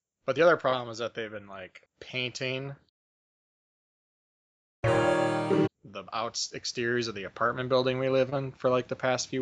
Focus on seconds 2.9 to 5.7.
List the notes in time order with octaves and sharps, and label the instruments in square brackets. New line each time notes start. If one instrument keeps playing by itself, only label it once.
[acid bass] A#2 [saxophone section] D#3 G3 F4 [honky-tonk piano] C#5
[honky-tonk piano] D#3 G3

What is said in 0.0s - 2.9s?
But the other problem is that they've been like painting